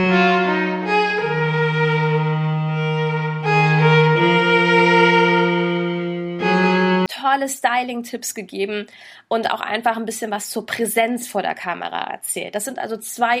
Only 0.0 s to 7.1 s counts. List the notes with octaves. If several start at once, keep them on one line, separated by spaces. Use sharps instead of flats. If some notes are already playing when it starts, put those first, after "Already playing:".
Already playing: F#3
F4
D#4
G#4
D#3 A#4
A#4
D#3 G#4
A#4
F3 A#4
F#3 G#4